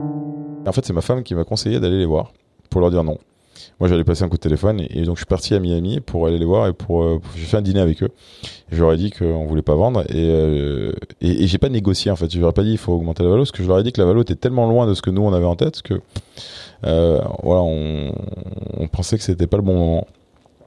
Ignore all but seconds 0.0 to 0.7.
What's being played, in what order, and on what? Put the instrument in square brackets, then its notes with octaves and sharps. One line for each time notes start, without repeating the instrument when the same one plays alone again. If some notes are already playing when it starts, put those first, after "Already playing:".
Already playing: [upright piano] D3 D#3